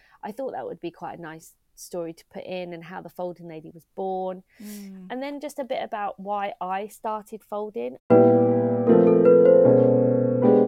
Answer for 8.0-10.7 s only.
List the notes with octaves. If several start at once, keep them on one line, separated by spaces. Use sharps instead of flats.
A#2 G3 B3 E4 G4 B4
F3 A3 C4 F4 A#4
A4
B4
C5
B2 G#3 C#4
G#3 B3 D4 G4 B4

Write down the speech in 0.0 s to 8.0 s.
I thought that would be quite a nice story to put in and how the folding lady was born. Mm. And then just a bit about why I started folding.